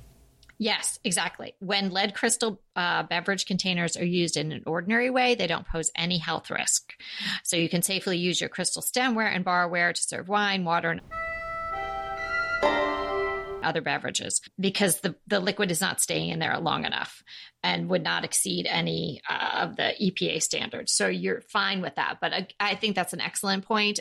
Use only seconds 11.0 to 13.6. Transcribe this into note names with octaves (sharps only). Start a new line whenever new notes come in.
E5
G4 E5 G5
F6 B6
D4 G4 F5 A#5 C6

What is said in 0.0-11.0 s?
Yes, exactly. When lead crystal uh, beverage containers are used in an ordinary way, they don't pose any health risk. So you can safely use your crystal stemware and barware to serve wine, water, and